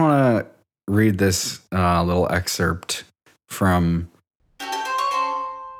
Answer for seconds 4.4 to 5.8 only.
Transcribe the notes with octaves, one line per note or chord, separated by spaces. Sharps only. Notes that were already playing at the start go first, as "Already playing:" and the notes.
C#4 F#4 G4 A4 G5
G4 G5
C5 C6
C#5 C#6
C#4 F#4 A4 C5 C6